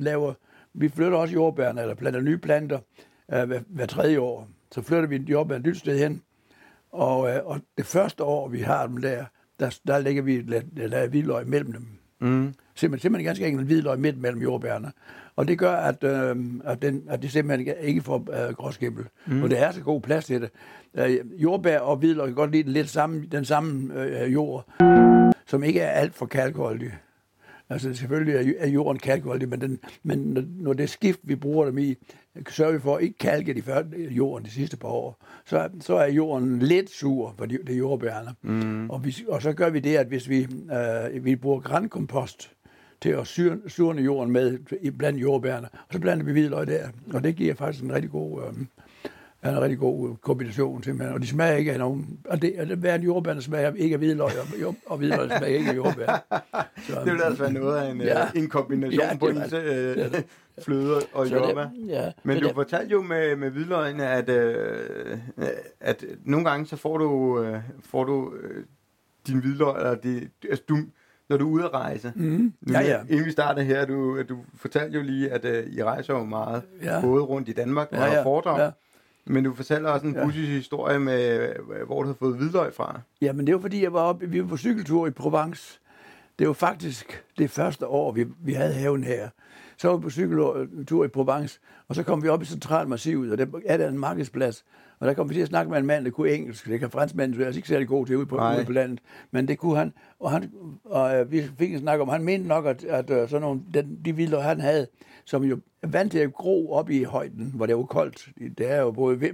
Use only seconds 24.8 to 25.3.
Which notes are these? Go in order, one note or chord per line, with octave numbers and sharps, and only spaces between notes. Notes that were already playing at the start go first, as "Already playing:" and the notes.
Already playing: F3 F#5
A#3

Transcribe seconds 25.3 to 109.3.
som ikke er alt for kalkholdig. Altså selvfølgelig er jorden kalkholdig, men, den, men når det skift, vi bruger dem i, sørger vi for at ikke kalke de første, jorden de sidste par år, så, så er jorden lidt sur for det jordbærne. Mm. Og, vi, og så gør vi det, at hvis vi, øh, vi bruger grænkompost, til at syre, surne jorden med blandt jordbærne. Og så blander vi hvidløg der, og det giver faktisk en rigtig god, øh, en rigtig god øh, kombination simpelthen. Og de smager ikke af nogen... Og det, og det hver en jordbær smager ikke af hvidløg, og, og hvidløg smager ikke af jordbær. Så, Det vil altså være noget af en, Ja. ja. en kombination Ja, på ens øh, fløde og jordbær. ja, Men du det, fortalte jo med, med hvidløgene, at, øh, at nogle gange så får du, øh, får du øh, din hvidløg, eller det, altså du, når du er ude at rejse. mm, ja, ja. Inden vi startede her, du, du fortalte jo lige, at øh, I rejser jo meget, Ja. både rundt i Danmark og Ja, ja, foredrag. ja. Men du fortæller også en Ja. historie med, øh, hvor du har fået hvidløg fra. Ja, men det var fordi, jeg var oppe, vi var på cykeltur i Provence. Det var faktisk det første år, vi, vi havde haven her. Så var vi på cykeltur i Provence, og så kom vi op i Centralmassivet, og der er der en markedsplads. Og der kom vi til at snakke med en mand, der kunne engelsk. Det kan franskmanden, så jeg er ikke særlig god til ude på, Nej. ude på landet. Men det kunne han, og, han, og øh, vi fik en snak om, han mente nok, at, at øh, sådan nogle, den, de vilder, han havde, som jo vant til at gro op i højden, hvor det jo koldt. Det er jo både